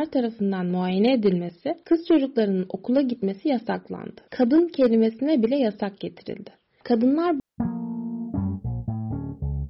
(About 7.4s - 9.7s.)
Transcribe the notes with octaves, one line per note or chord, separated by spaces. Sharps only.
F3 A3 A#3
F#2 G3 A3 C#4
A#1
A2
D1 C#4
C#2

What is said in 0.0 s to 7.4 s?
tarafından muayene edilmesi, kız çocuklarının okula gitmesi yasaklandı. Kadın kelimesine bile yasak getirildi. Kadınlar